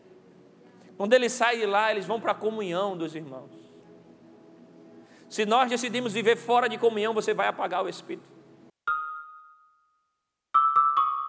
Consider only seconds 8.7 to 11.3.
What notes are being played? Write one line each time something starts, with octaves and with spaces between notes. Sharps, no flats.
D#6 F6
D6 E6
D6 E6
C#6 D#6